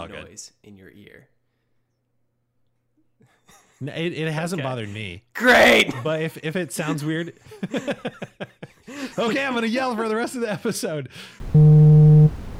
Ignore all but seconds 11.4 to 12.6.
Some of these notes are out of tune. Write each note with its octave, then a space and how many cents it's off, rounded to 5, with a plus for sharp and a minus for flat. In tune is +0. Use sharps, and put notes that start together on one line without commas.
D#3 -40